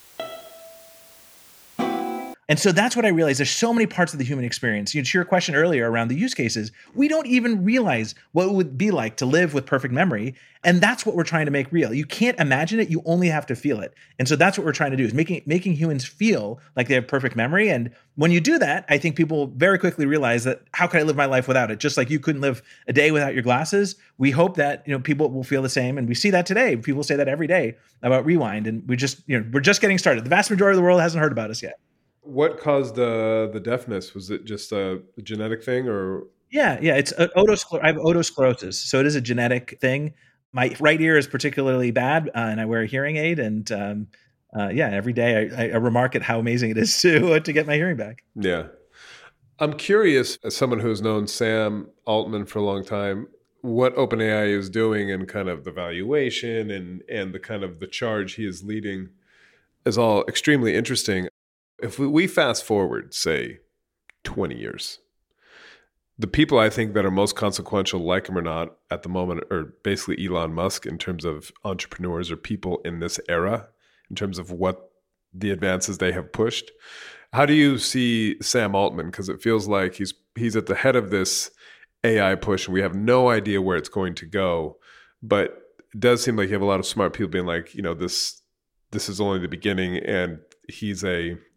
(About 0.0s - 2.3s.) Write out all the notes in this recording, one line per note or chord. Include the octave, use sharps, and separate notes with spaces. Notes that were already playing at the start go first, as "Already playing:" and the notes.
E5
A#3 C4 E4 F#4 B4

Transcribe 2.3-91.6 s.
And so that's what I realized. There's so many parts of the human experience. You know, to your question earlier around the use cases, we don't even realize what it would be like to live with perfect memory. And that's what we're trying to make real. You can't imagine it, you only have to feel it. And so that's what we're trying to do is making making humans feel like they have perfect memory. And when you do that, I think people very quickly realize that how can I live my life without it? Just like you couldn't live a day without your glasses. We hope that you know people will feel the same, and we see that today. People say that every day about Rewind, and we just you know we're just getting started. The vast majority of the world hasn't heard about us yet. What caused the the deafness? Was it just a, a genetic thing, or yeah, yeah, it's uh, otoscler- I have otosclerosis, so it is a genetic thing. My right ear is particularly bad, uh, and I wear a hearing aid, and um, uh, yeah, every day I, I, remark at how amazing it is to to get my hearing back. Yeah, I'm curious, as someone who's known Sam Altman for a long time, what OpenAI is doing and kind of the valuation and and the kind of the charge he is leading is all extremely interesting. If we fast forward, say, 20 years, the people I think that are most consequential, like him or not, at the moment are basically Elon Musk in terms of entrepreneurs or people in this era, in terms of what the advances they have pushed. How do you see Sam Altman? Because it feels like he's he's at the head of this AI push, and we have no idea where it's going to go. But it does seem like you have a lot of smart people being like, you know, this this is only the beginning, and he's a